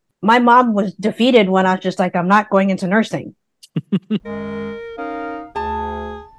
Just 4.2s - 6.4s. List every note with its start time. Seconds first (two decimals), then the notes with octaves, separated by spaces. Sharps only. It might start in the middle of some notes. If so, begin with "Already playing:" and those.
4.25 F#2 D#3 G#3 A#4
4.98 C#4 D#4 A#4 F5
5.56 D2 G#4 A5